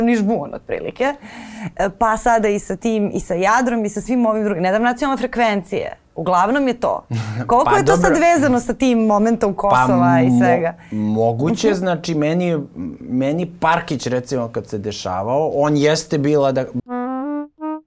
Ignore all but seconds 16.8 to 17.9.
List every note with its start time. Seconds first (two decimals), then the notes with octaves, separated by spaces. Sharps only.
16.89 B3
17.07 C4
17.24 D4
17.61 D#4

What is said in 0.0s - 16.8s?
ni žbun otprilike. E, pa sada i sa tim, i sa jadrom, i sa svim ovim drugim, ne dam nacionalne frekvencije. Uglavnom je to. Koliko pa, je to dobro. sad vezano sa tim momentom Kosova pa, i svega? Mo moguće, mhm. znači meni, meni Parkić recimo kad se dešavao, on jeste bila da,